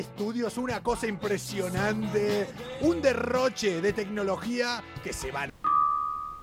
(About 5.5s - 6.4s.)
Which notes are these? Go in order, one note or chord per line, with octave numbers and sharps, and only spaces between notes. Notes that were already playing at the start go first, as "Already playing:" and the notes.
D6 D#6